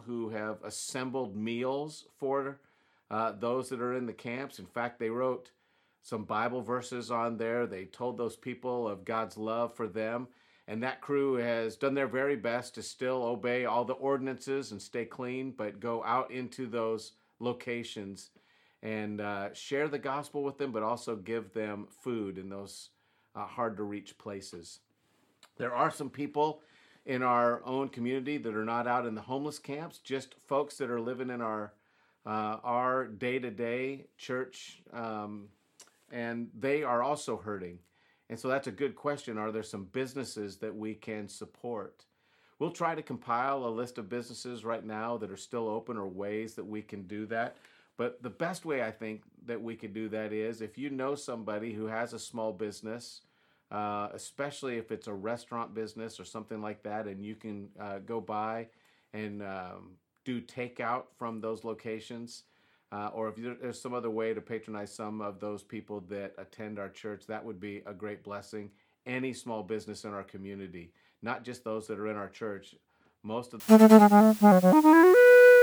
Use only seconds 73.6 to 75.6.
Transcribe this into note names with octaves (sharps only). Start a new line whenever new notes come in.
A3
A3
A3
G#3
G#3
A3
G#3
F#3
F#3
D#4
D#4
E4
F#4
B4